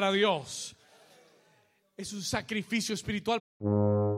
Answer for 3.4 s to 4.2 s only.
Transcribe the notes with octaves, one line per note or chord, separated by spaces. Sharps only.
G#2